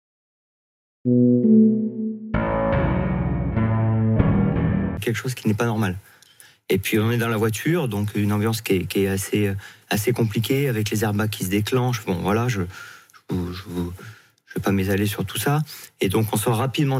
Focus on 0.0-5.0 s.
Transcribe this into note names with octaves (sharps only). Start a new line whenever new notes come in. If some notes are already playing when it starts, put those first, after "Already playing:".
B2
A3
A1
B1 E2 C#3 F#3
A2
A#2 D#3 G3 C#4
E2 A#2 E3 G3